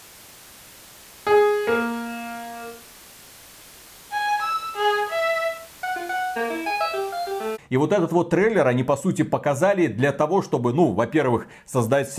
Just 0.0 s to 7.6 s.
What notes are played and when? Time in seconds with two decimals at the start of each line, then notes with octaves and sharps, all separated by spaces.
1.27 G#4
1.67 A#3
4.12 G#5
4.42 E6
4.75 G#4
5.10 E5
5.83 F#5
5.96 F4
6.09 F#5
6.36 A#3
6.50 E4
6.67 G#5
6.80 E5
6.94 G4
7.13 F5
7.27 G4
7.40 A3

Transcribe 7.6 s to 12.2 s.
И вот этот вот трейлер они по сути показали для того, чтобы, ну, во-первых, создать